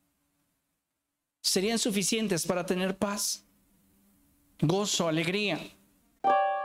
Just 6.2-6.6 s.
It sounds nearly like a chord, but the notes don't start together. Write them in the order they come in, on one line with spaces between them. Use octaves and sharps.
G5 D5 C#5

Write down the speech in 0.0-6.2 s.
serían suficientes para tener paz, gozo, alegría.